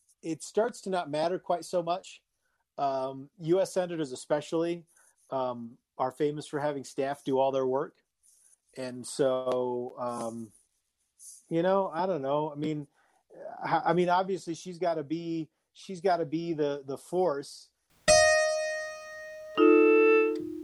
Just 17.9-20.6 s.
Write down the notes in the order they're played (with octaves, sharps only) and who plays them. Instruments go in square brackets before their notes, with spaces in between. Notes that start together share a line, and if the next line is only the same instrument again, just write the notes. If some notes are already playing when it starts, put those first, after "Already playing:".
[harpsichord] D#5 [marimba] F5
[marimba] D#4 F4 [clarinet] A4